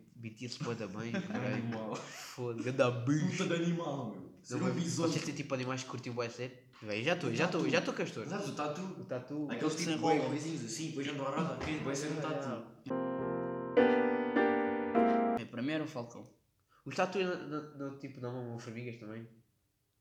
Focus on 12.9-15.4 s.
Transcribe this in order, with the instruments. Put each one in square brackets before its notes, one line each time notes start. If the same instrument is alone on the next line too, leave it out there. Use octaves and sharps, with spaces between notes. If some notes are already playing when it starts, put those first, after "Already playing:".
Already playing: [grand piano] C3 F3 A#3 [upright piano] C4
[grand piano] C3 F3 A#3
[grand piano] A#3 D4 G4 [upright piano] B3
[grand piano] A#3 D4 G4
[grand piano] G#3 C4 E4 G4 [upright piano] A#3